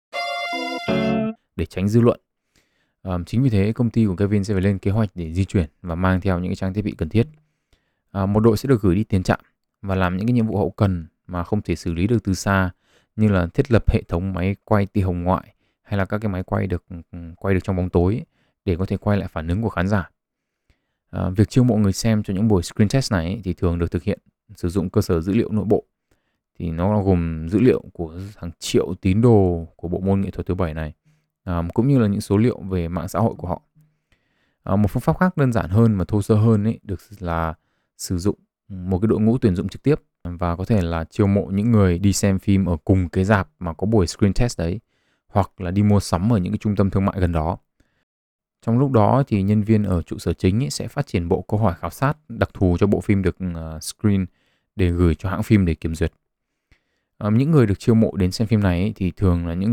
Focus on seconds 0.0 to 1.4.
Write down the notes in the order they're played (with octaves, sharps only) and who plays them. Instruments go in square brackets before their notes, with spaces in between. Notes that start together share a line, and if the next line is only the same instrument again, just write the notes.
[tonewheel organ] C#5 D5 [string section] F5
[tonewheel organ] C4 E4 B4
[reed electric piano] D2 F#3 C#4 [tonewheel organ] C#3 E5 [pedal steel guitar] A3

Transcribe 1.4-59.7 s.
để tránh dư luận. À, chính vì thế công ty của Kevin sẽ phải lên kế hoạch để di chuyển và mang theo những cái trang thiết bị cần thiết. À, một đội sẽ được gửi đi tiền trạm và làm những cái nhiệm vụ hậu cần mà không thể xử lý được từ xa như là thiết lập hệ thống máy quay tia hồng ngoại hay là các cái máy quay được quay được trong bóng tối để có thể quay lại phản ứng của khán giả. À, việc chiêu mộ người xem cho những buổi screen test này thì thường được thực hiện sử dụng cơ sở dữ liệu nội bộ thì nó gồm dữ liệu của hàng triệu tín đồ của bộ môn nghệ thuật thứ bảy này à, cũng như là những số liệu về mạng xã hội của họ à, một phương pháp khác đơn giản hơn và thô sơ hơn ấy được là sử dụng một cái đội ngũ tuyển dụng trực tiếp và có thể là chiêu mộ những người đi xem phim ở cùng cái dạp mà có buổi screen test đấy hoặc là đi mua sắm ở những cái trung tâm thương mại gần đó trong lúc đó thì nhân viên ở trụ sở chính ấy sẽ phát triển bộ câu hỏi khảo sát đặc thù cho bộ phim được à, screen để gửi cho hãng phim để kiểm duyệt. Ờ, những người được chiêu mộ đến xem phim này ấy, thì thường là những